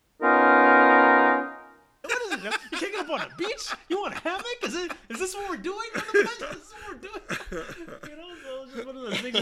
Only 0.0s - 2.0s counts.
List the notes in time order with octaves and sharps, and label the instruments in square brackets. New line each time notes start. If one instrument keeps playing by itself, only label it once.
[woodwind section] B3 C#4 D#4 F4 A#4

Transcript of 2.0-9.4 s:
What is it? You can't get up on a beach? You want a hammock? Is it? Is this what we're doing on the bench? Is this what we're doing? You know, just one of those things.